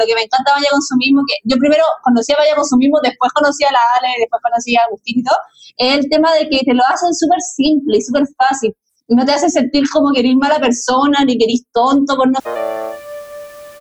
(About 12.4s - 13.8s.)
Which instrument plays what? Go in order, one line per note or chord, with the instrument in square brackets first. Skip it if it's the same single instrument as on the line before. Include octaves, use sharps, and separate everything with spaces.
[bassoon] A#2 [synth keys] D#5
[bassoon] A2 [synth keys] D5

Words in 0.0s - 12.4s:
lo que me encanta Vaya Consumismo, que yo primero conocí a Vaya Consumismo, después conocí a la Ale, después conocí a Agustín y todo, es el tema de que te lo hacen súper simple y súper fácil. No te hace sentir como que eres mala persona, ni que eres tonto por no